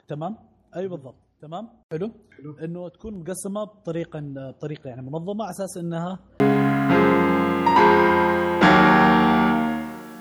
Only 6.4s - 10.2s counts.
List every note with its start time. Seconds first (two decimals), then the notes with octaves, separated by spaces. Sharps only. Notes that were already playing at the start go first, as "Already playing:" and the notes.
Already playing: C#2 C#3 G#3 F#5
6.90 F#2 F3 G#3
7.66 A#5
7.76 F2 F3 G#3 B5
8.61 D#2 D#3 F#3 A#3